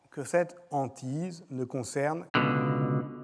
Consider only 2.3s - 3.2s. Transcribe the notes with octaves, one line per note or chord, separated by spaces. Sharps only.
C#2 B2 D3